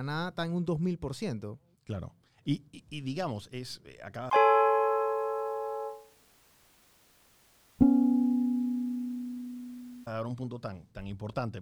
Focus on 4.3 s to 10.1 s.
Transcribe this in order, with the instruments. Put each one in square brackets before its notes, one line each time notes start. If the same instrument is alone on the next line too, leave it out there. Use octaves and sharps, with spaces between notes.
[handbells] A4 C#5 G#5 C6
[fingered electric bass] B3 C#4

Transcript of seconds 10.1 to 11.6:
de dar un punto tan, tan importante.